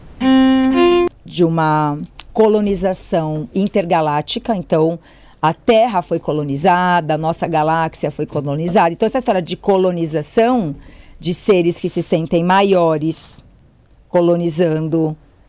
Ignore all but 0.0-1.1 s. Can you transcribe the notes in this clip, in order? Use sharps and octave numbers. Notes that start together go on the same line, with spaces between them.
C4
F4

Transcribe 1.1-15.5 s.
de uma colonização intergaláctica, então a Terra foi colonizada, a nossa galáxia foi colonizada. Então, essa história de colonização de seres que se sentem maiores, colonizando,